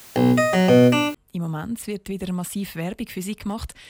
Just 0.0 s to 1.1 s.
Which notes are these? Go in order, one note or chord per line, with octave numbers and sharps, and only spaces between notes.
B1
D#5
F#3
B2
D4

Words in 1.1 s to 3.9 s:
Im Moment wird wieder massiv Werbung für sie gemacht,